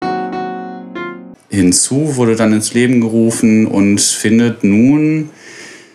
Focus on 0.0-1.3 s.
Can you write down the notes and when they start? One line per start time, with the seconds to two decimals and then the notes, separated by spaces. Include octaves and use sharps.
0.02 A#2 F#3 C4 D#4 F#4 G#4
0.32 F#4
0.95 F4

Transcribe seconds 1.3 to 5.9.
hinzu, wurde dann ins Leben gerufen und findet nun